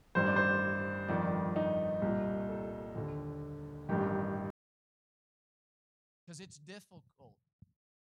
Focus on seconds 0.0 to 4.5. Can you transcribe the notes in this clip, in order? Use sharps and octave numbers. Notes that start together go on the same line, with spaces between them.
A1 G2 D#3 C5
D5
C5
G1 F2 D#3 D5
D#4
C2 A#2
A4
D#2 D3
A1 G2 D#3 G4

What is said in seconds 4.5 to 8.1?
Because it's difficult